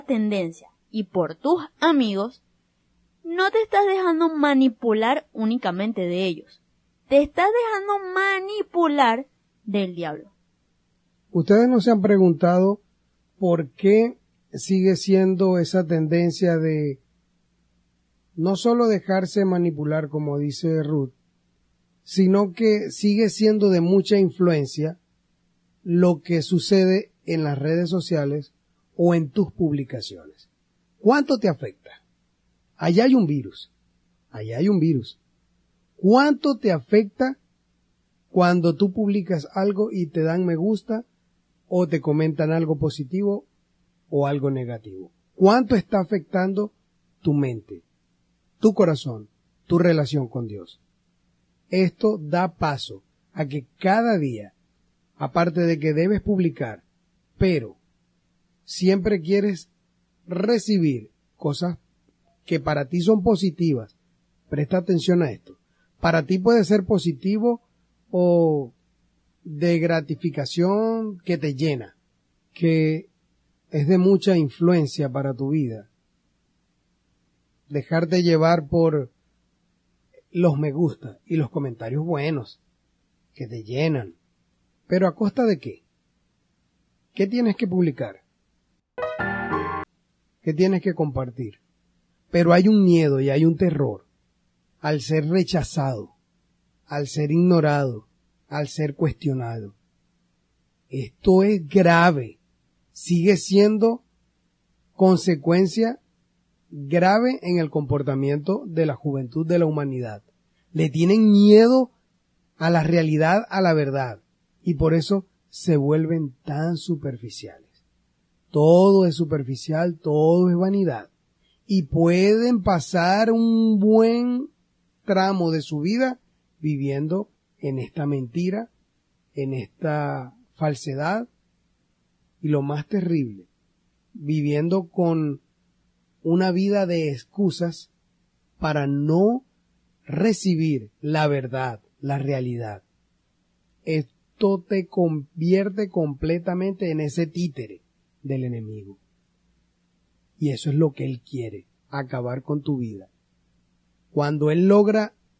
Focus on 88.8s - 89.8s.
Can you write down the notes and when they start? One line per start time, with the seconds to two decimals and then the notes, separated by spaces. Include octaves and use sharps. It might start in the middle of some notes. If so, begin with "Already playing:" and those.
88.98 B4 D#5
89.19 D#2 A#2 G3 F6 A6
89.50 F2 D#3 G4 G#4 C6 C#6